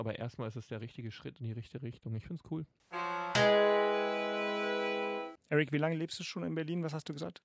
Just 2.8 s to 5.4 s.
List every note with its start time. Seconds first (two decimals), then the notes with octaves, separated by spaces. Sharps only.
2.92 F3 F#3
3.35 G#3 C4 E4 B4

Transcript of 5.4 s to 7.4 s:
Eric, wie lange lebst du schon in Berlin? Was hast du gesagt?